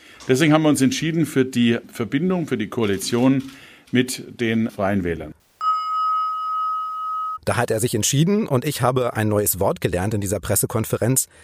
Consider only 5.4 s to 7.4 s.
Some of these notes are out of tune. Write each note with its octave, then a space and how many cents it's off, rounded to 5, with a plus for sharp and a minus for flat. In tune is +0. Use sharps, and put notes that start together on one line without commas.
D#6 +35